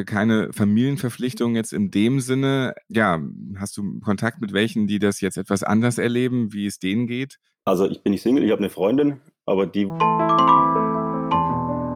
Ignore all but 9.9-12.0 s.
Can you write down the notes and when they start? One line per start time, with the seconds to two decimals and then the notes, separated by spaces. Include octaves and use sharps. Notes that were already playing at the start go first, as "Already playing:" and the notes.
Already playing: E3
10.00 A3 A5 C6
10.19 E4
10.29 D6
10.38 C4 C6
10.48 B5 D6
10.57 E3
10.75 A3
10.95 E4
11.13 C4
11.31 E2 A5 C6
11.50 B2
11.69 D4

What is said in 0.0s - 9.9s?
keine Familienverpflichtung jetzt in dem Sinne. Ja, hast du Kontakt mit welchen, die das jetzt etwas anders erleben, wie es denen geht? Also ich bin nicht Single, ich habe eine Freundin, aber die